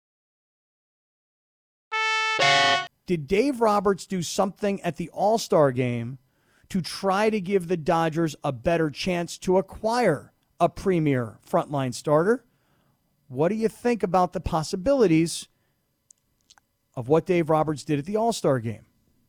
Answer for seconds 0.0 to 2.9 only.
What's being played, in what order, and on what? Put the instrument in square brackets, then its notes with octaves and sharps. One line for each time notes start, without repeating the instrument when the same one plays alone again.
[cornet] A4
[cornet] F#4 [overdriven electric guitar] C#5 F5